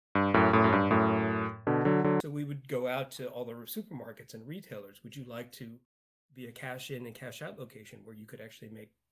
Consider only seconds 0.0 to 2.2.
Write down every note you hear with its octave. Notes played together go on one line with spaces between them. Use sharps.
G2
F#2 A2
F#2 A2
F#2
G2
F#2 A2
B2 D3
D3 F#3
D3 F#3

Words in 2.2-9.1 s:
So we would go out to all the supermarkets and retailers. Would you like to be a cash in and cash out location where you could actually make